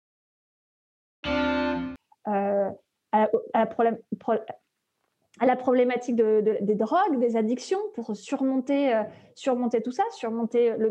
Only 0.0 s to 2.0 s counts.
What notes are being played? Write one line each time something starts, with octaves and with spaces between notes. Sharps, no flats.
D2 F3 C4 D4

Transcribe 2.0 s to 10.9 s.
euh, à, la problématique de, de, des drogues, des addictions, pour surmonter, surmonter tout ça, surmonter le